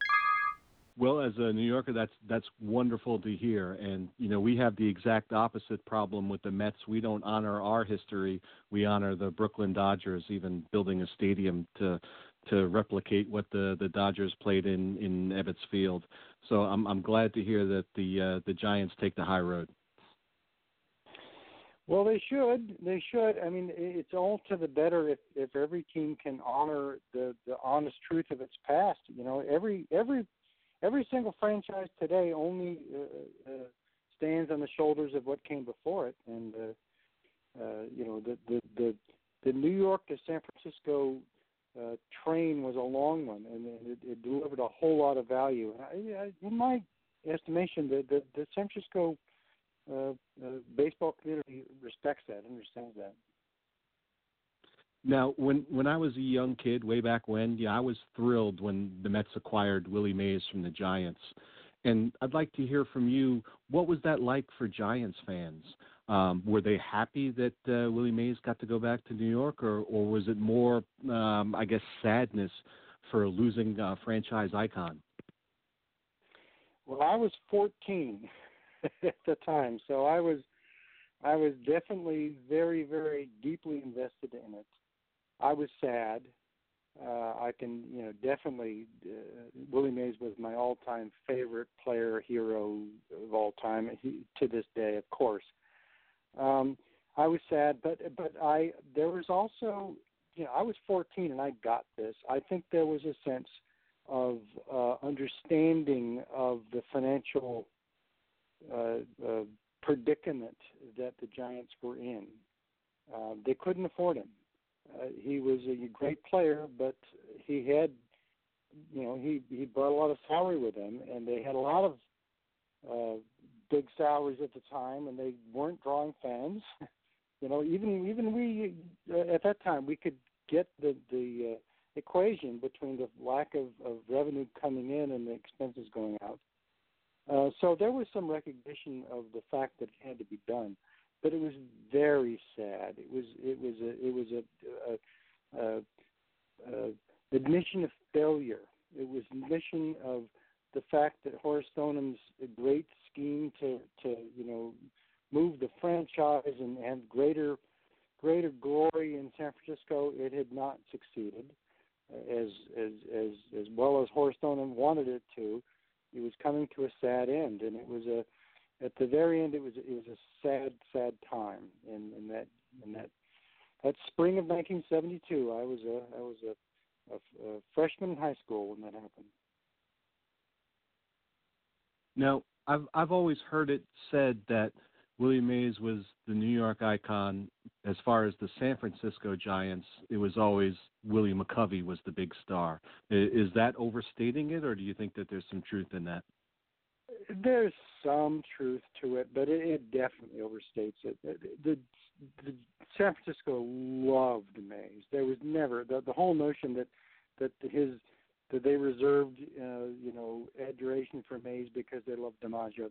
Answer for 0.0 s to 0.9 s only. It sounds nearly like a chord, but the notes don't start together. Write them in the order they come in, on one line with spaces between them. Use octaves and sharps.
G#6 C7 D6 D#6